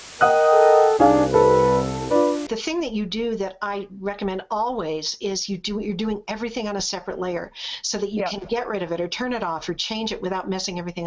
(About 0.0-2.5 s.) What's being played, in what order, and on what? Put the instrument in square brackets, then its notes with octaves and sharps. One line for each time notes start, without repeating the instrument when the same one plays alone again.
[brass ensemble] A#4 D#5 G5 [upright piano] F#5 D#6 F#6
[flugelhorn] A4
[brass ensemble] C2 [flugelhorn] D4 [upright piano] D#4 G#4 F5
[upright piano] A4 [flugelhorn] B4
[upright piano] D4 F4 [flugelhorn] B4 [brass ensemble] D5